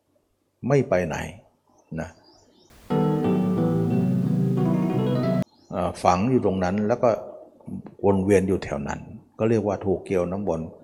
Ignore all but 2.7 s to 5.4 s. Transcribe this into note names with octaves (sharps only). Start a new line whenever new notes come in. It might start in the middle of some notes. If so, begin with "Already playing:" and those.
D#3 G3 B3 A4
A2 F#3 A3 G4
A2 E3 B3
C3 F#3 A3 G4
C3 D#3 F#3 B3
D#3 F#3 B3 F#4
E4
D#4
E4
C3 D#3 G3 B3 F#4
A4
B4
D#5
C3 F#3 B3 E5